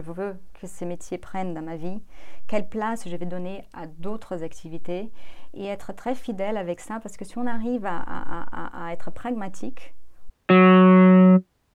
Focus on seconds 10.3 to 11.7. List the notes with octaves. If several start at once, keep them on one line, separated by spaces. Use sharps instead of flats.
F#3